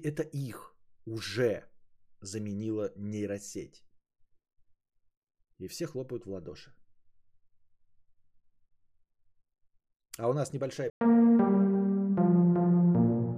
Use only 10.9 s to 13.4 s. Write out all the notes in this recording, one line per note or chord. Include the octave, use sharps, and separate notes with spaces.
A#3
G3
F3
F3
A#2